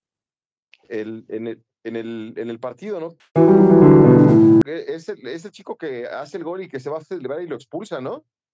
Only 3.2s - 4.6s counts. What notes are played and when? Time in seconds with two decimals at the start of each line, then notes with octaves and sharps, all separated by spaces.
3.36 E3 F#4
3.48 G3
3.58 F#3
3.70 E3
3.82 D3
4.04 B2
4.18 D4
4.27 A2 E4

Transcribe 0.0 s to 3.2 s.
El, en, el, en, el, en el partido, ¿no?